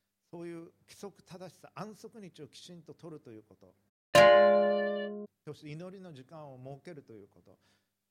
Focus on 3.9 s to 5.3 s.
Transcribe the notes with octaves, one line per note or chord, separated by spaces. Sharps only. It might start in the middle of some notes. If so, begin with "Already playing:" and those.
G#3 F4 D5